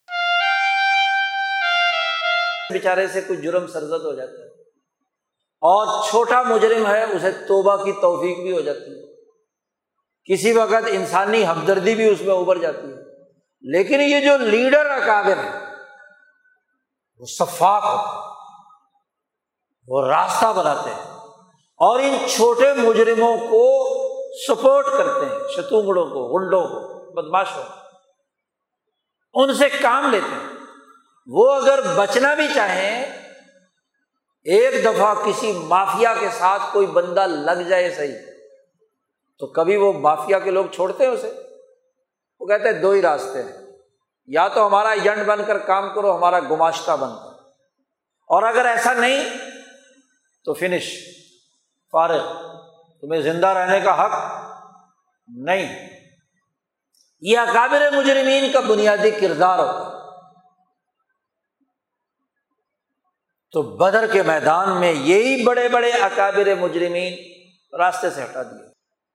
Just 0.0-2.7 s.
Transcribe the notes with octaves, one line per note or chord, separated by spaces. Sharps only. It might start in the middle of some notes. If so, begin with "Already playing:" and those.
F5
G5
G5
F5
E5
F5